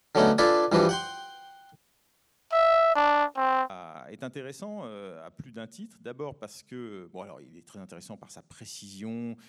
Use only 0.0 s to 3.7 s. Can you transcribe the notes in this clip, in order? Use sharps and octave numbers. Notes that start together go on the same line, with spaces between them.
D3 F#3 A3 B3 C#4 D#4
D4 F4 A4 B4 D5 G#5
G2 E3 F3 G3 F#4
F#5 G5 C6
E5
D4
C4